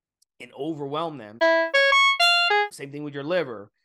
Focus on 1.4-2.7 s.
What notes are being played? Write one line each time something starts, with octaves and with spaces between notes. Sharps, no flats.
E4
C#5
C#6
F5
G#4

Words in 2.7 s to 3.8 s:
Same thing with your liver.